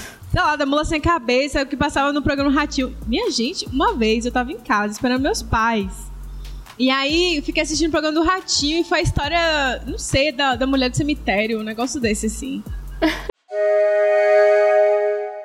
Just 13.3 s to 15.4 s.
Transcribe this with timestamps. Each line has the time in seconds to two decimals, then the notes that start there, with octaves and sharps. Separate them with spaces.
13.49 G#4 D#5 F#5